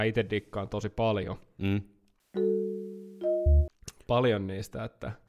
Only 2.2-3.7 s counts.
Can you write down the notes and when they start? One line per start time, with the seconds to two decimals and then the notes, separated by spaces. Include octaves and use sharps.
2.34 G3 F#4 A4
3.21 F4 D#5
3.46 D2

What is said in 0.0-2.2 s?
itse dikkaan tosi paljon, Mm.